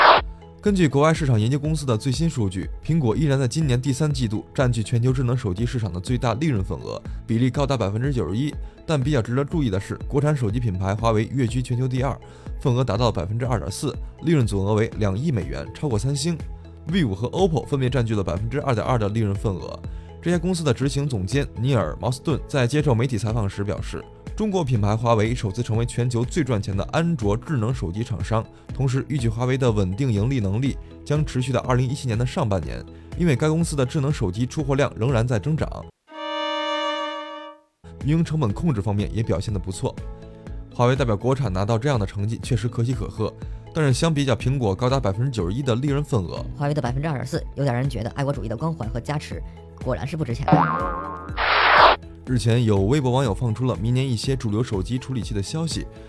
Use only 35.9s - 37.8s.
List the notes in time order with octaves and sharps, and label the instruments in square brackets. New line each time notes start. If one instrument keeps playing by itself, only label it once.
[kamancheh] D#4 D5